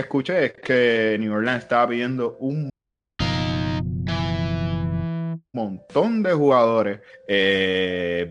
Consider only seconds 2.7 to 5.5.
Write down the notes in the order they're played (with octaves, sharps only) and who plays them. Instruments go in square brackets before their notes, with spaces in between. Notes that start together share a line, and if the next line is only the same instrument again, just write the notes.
[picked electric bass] F#1 B2 F3 [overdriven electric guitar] D#4 F5
[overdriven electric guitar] E3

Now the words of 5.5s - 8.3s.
montón de jugadores. Eh,